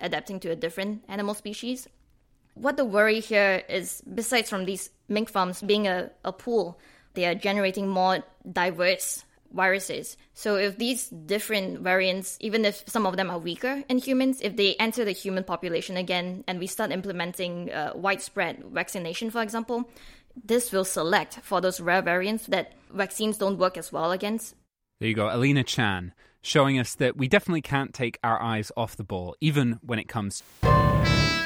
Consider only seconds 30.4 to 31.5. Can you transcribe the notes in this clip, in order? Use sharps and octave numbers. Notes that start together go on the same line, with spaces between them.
D1 B1 D#3 B3 C5 D5
E4